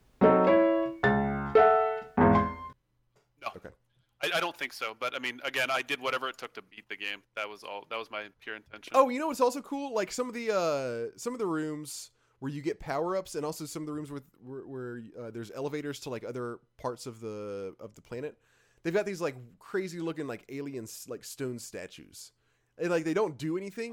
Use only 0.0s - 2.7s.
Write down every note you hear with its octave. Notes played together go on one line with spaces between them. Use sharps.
F#3 C4 D#4 A4
E4 C#5
C#2 A6
A4 E5 F#5
G#1 E2
C6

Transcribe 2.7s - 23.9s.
No. Okay. I, I don't think so. But I mean, again, I did whatever it took to beat the game. That was all. That was my pure intention. Oh, you know what's also cool? Like some of the uh some of the rooms where you get power ups, and also some of the rooms with where, where uh, there's elevators to like other parts of the of the planet. They've got these like crazy looking like aliens like stone statues, and like they don't do anything.